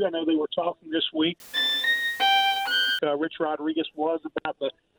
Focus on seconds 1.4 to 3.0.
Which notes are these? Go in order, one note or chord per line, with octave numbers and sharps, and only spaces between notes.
A6
A#6
G5
F#6 G6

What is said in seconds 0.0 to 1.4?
I know they were talking this week.